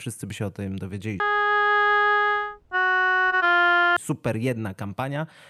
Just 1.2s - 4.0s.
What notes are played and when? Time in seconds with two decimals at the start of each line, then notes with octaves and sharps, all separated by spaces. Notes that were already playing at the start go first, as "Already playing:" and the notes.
Already playing: G#4
2.73 F#4
3.32 F#4
3.42 F4